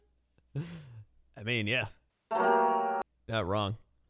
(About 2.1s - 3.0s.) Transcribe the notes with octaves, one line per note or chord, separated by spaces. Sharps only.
F#3 A3 A#3 G4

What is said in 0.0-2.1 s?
I mean, yeah,